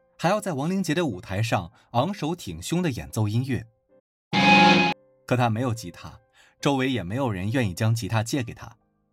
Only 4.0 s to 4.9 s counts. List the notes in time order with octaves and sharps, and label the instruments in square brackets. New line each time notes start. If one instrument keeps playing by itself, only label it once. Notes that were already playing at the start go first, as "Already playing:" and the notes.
[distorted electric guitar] G2 F3 [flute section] G#5